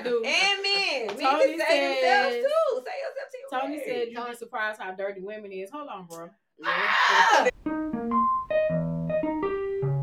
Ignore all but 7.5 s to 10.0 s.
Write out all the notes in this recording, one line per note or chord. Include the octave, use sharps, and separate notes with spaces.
D#4
A#3
C6
D#5
E2
D#5
D#4
G4
C#3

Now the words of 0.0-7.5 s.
I do. And men. Men Tony can say themselves says- too. Say yourself to your Tony word. said you'd be surprised how dirty women is. Hold on, bro. Ah, now.